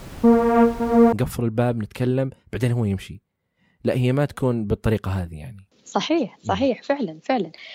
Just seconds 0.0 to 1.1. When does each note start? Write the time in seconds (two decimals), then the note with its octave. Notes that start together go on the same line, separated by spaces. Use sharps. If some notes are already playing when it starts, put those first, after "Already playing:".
0.23 A#3
0.80 A#3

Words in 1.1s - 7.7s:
نقفل الباب نتكلم بعدين هو يمشي. لا هي ما تكون بالطريقة هذه يعني. صحيح صحيح فعلا فعلا.